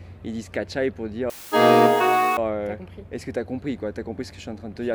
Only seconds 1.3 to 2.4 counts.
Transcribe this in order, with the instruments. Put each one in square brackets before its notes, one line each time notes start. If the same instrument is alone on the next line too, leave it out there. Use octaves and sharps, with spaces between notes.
[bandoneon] B2 A#3 D#4 [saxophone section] G#4
[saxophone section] F#4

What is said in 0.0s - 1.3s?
ils disent cachai pour dire.